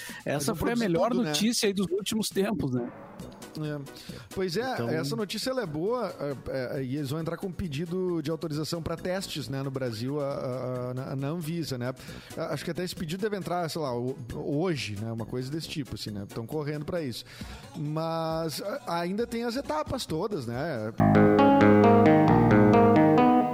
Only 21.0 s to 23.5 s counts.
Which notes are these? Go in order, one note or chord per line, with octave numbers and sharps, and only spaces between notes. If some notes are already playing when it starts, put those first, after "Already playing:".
Already playing: G#1
G#2
C#4
G#2
A#3
D#3
A#1
G#2
A#3
D#3
B3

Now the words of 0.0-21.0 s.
Essa foi a melhor tudo, né? notícia né? aí dos últimos tempos, né? É. Pois é, então... essa notícia é boa é, é, e eles vão entrar com um pedido de autorização para testes né, no Brasil a, a, a, na Anvisa, né? Acho que até esse pedido deve entrar, sei lá, hoje, né? Uma coisa desse tipo, assim, né? Estão correndo para isso. Mas ainda tem as etapas todas, né?